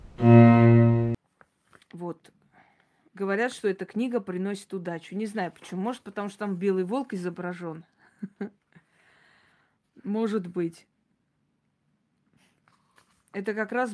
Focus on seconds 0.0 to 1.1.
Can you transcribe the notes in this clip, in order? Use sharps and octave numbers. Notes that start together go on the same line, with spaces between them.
A#2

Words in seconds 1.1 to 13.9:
Вот. Говорят, что эта книга приносит удачу. Не знаю почему. Может, потому что там белый волк изображен. Может быть. Это как раз